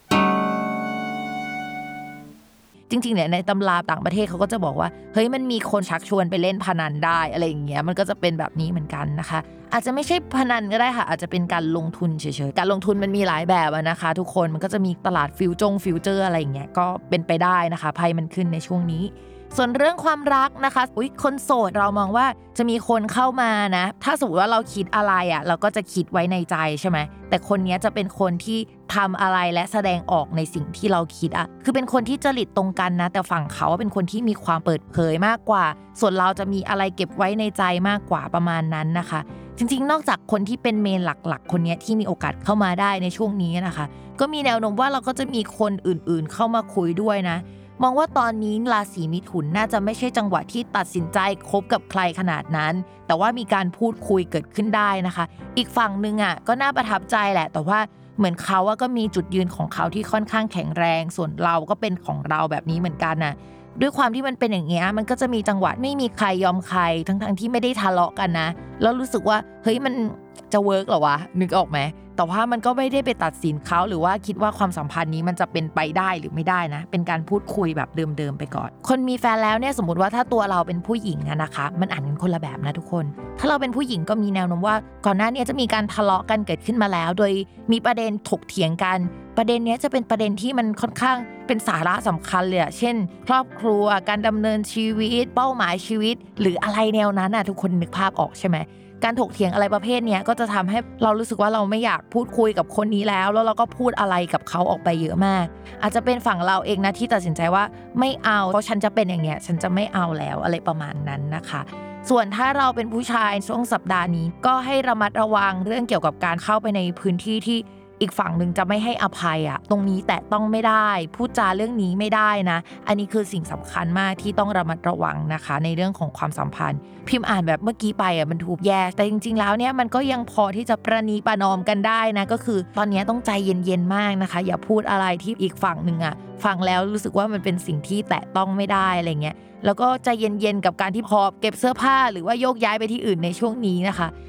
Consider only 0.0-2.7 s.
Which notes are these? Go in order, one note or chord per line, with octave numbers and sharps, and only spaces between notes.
D3 G3 A3 C#4 D#4 F#5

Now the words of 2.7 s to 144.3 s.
จริงๆเนี่ยในตำราต่างประเทศเขาก็จะบอกว่าเฮ้ยมันมีคนชักชวนไปเล่นพนันได้อะไรอย่างเงี้ยมันก็จะเป็นแบบนี้เหมือนกันนะคะอาจจะไม่ใช่พนันก็ได้ค่ะ อาจจะเป็นการลงทุนเฉยๆ การลงทุนมันมีหลายแบบนะคะ ทุกคนมันก็จะมีตลาดฟิวจงฟิวเจอร์อะไรอย่างเงี้ยก็เป็นไปได้นะคะไพ่มันขึ้นในช่วงนี้ส่วนเรื่องความรักนะคะอุ๊ยคนโสดเรามองว่าจะมีคนเข้ามานะ ถ้าสมมติว่าเราคิดอะไรอะ เราก็จะคิดไว้ในใจใช่ไหมแต่คนนี้จะเป็นคนที่ทำอะไรและแสดงออกในสิ่งที่เราคิดอะคือเป็นคนที่จริตตรงกันนะ แต่ฝั่งเขาเป็นคนที่มีความเปิดเผยมากกว่าส่วนเราจะมีอะไรเก็บไว้ในใจมากกว่าประมาณนั้นนะคะจริงๆ นอกจากคนที่เป็นเมนหลักๆ คนนี้ที่มีโอกาสเข้ามาได้ในช่วงนี้นะคะก็มีแนวโน้มว่าเราก็จะมีคนอื่นๆ เข้ามาคุยด้วยนะมองว่าตอนนี้ราศีมิถุนน่าจะไม่ใช่จังหวะที่ตัดสินใจคบกับใครขนาดนั้นแต่ว่ามีการพูดคุยเกิดขึ้นได้นะคะอีกฝั่งหนึ่งอะก็น่าประทับใจแหละ แต่ว่าเหมือนเขาว่าก็มีจุดยืนของเขาที่ค่อนข้างแข็งแรง ส่วนเราก็เป็นของเราแบบนี้เหมือนกันน่ะด้วยความที่มันเป็นอย่างเงี้ยมันก็จะมีจังหวะไม่มีใครยอมใคร ทั้งๆที่ไม่ได้ทะเลาะกันนะแล้วรู้สึกว่าเฮ้ยมันจะเวิร์กหรอวะนึกออกไหมแต่ว่ามันก็ไม่ได้ไปตัดสินเขาหรือว่าคิดว่าความสัมพันธ์นี้มันจะเป็นไปได้หรือไม่ได้นะ เป็นการพูดคุยแบบเดิมๆไปก่อน คนมีแฟนแล้วเนี่ยสมมติว่าถ้าตัวเราเป็นผู้หญิงอะนะคะ มันอ่านกันคนละแบบนะทุกคนถ้าเราเป็นผู้หญิงก็มีแนวโน้มว่า ก่อนหน้านี้จะมีการทะเลาะกันเกิดขึ้นมาแล้ว โดยมีประเด็นถกเถียงกันประเด็นนี้จะเป็นประเด็นที่มันค่อนข้างเป็นสาระสำคัญเลยอะเช่นครอบครัวการดำเนินชีวิต เป้าหมายชีวิต หรืออะไรแนวนั้นอะทุกคนนึกภาพออกใช่ไหมการถกเถียงอะไรประเภทนี้ก็จะทำให้เรารู้สึกว่าเราไม่อยากพูดคุยกับคนนี้แล้ว แล้วเราก็พูดอะไรกับเขาออกไปเยอะมากอาจจะเป็นฝั่งเราเองนะที่ตัดสินใจว่าไม่เอาเพราะฉันจะเป็นอย่างเงี้ยฉันจะไม่เอาแล้วอะไรประมาณนั้นนะคะส่วนถ้าเราเป็นผู้ชายช่วงสัปดาห์นี้ ก็ให้ระมัดระวังเรื่องเกี่ยวกับการเข้าไปในพื้นที่ที่อีกฝั่งหนึ่งจะไม่ให้อภัยอะตรงนี้แตะต้องไม่ได้ พูดจาเรื่องนี้ไม่ได้นะ อันนี้คือสิ่งสำคัญมากที่ต้องระมัดระวังนะคะ ในเรื่องของความสัมพันธ์ พิมพ์อ่านแบบเมื่อกี้ไปอะมันถูกแย่แต่จริง ๆ แล้วเนี่ยมันก็ยังพอที่จะประนีประนอมกันได้นะก็คือ ตอนนี้ต้องใจเย็นๆมากนะคะ อย่าพูดอะไรที่อีกฝั่งหนึ่งอะฟังแล้วรู้สึกว่ามันเป็นสิ่งที่แตะต้องไม่ได้อะไรเงี้ยแล้วก็ใจเย็นๆกับการที่พอเก็บเสื้อผ้าหรือว่าโยกย้ายไปที่อื่นในช่วงนี้นะคะ